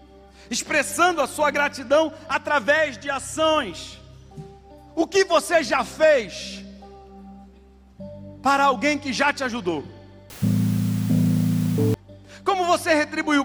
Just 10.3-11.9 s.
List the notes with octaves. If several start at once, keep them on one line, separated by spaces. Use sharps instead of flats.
A2 E3 G3 B3
A2 E3 G3 B3
A2 F#3 B3 D4 A4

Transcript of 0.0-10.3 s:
expressando a sua gratidão através de ações. O que você já fez para alguém que já te ajudou?